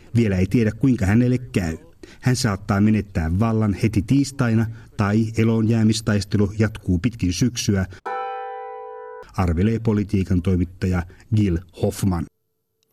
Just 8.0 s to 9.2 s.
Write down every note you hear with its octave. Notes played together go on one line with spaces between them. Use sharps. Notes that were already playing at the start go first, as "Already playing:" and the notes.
A4 B4 G5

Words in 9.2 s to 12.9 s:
arvelee politiikan toimittaja Gil Hoffman.